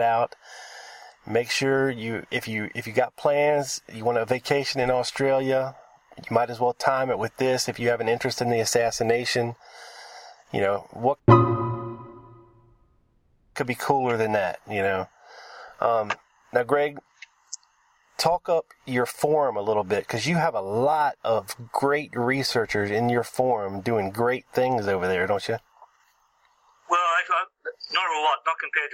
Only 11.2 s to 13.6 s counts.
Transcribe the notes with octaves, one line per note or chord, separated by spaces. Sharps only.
A#2 C#4 F4 B5 D#6